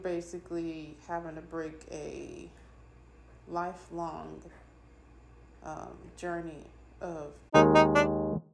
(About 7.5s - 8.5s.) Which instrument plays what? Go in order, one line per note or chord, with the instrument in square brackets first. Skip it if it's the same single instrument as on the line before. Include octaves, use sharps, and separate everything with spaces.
[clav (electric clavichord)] D#2 D#3 G#3 [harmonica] D#4
[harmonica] D#4
D4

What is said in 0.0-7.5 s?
basically having to break a lifelong um, journey of